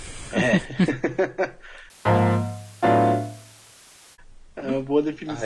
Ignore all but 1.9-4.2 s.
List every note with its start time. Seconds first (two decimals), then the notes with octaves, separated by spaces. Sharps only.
2.05 G#2 F3 A#3
2.83 A2 F#3 B3 D4 F4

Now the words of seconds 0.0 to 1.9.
É.